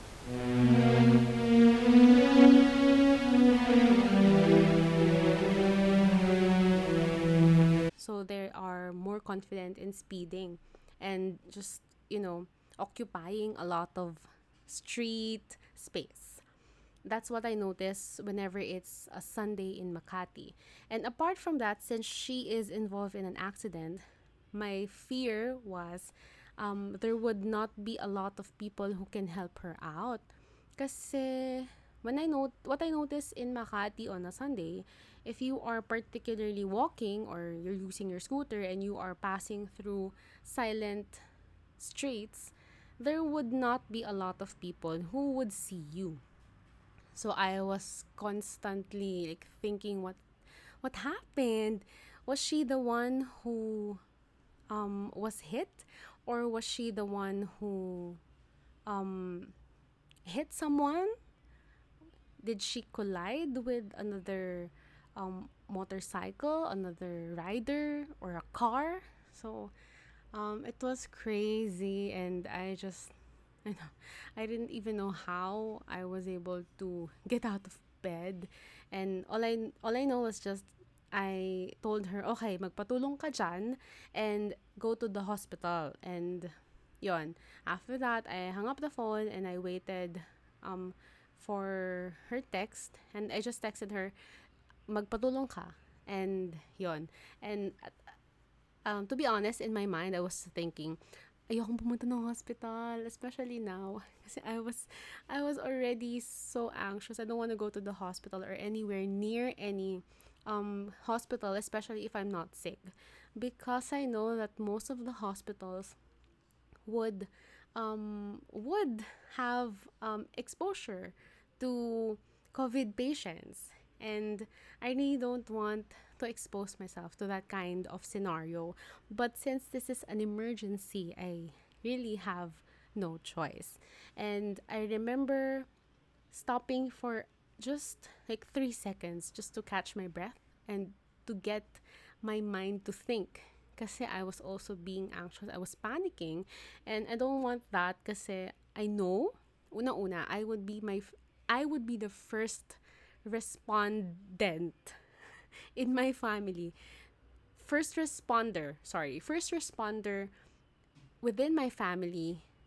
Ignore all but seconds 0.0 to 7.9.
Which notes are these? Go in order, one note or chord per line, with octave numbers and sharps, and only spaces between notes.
B2
A#3
A#3
B3
C#4
C#4
B3
A#3
G3
E3
E3
F#3
G3
G3
F#3
F#3
E3
E3